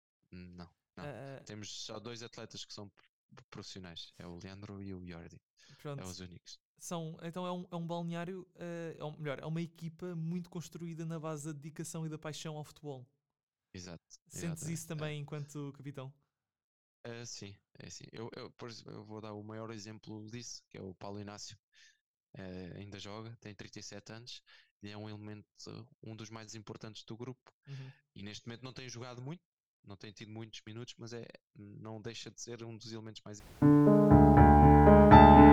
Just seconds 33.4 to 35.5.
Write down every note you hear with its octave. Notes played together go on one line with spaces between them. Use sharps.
D3
G#3
D2
D2
D3
G#3
D2 A5
D3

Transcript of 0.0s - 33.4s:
Não. Não. Temos só dois atletas que são profissionais. É o Leandro e o Jordi. Pronto. É os únicos. São, então é um, é um balneário, uh, é um, melhor, é uma equipa muito construída na base da dedicação e da paixão ao futebol. Exato. Sentes exato, isso é. também é. enquanto capitão? Uh, sim, é assim. Eu, eu, por, eu vou dar o maior exemplo disso, que é o Paulo Inácio. Uh, ainda joga, tem 37 anos e é um elemento, um dos mais importantes do grupo. Uhum. E neste momento não tem jogado muito, não tem tido muitos minutos, mas é, não deixa de ser um dos elementos mais